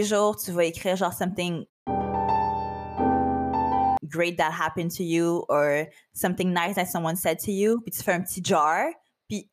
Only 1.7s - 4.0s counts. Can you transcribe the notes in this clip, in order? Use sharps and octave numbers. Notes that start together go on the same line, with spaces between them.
E2 B2 G3 D4 G5
G5
A5
A5
E2 C3 E3 A3 D4 G5
A5
G5 B5